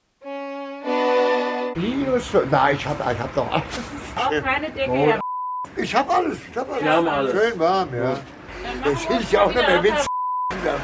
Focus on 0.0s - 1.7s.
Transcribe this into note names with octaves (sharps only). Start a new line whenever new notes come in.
C#4
B3 D4 F#4 B4 D#5 A5